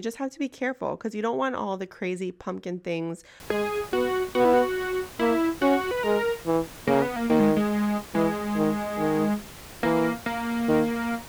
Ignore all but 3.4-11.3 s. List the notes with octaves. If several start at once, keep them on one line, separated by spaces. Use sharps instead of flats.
G#3 G#4
B3 F#4
B3 F#4
E4
F#4
A#3 E4
C#4 F#4
B4
G#3 A#4
E3
C#3 A#3
B3
A#3
D#3 A#3
G#3
G#3
E3 G#3
D#3
D#3
E3 A#3
A#3
D#3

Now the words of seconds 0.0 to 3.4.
You just have to be careful because you don't want all the crazy pumpkin things